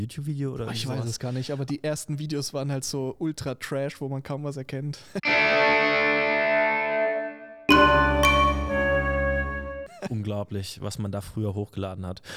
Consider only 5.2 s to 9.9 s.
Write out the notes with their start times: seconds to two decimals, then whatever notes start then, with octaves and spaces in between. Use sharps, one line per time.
5.25 A3 D4
7.69 C#2 D4 G4 D5 C6 F#6
8.23 C#6 D7
8.67 C#2 C#5